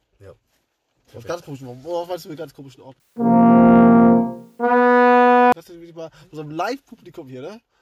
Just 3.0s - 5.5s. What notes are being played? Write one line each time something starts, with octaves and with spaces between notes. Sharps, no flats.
C#2 C3 F3 A#3
B3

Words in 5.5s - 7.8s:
Kannst du wirklich mal mit so einem Live-Publikum hier, ne?